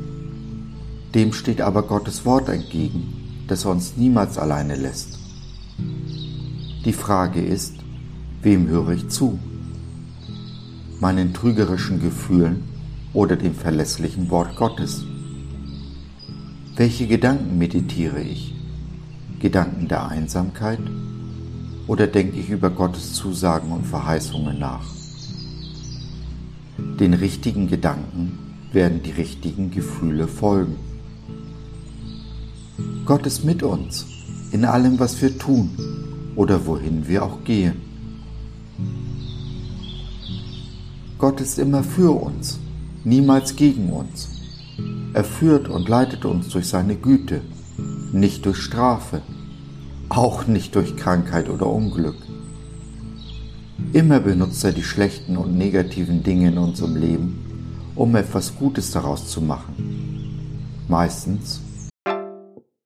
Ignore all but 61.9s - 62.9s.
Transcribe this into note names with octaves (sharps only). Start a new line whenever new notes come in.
G3 F4 G4 E5 A5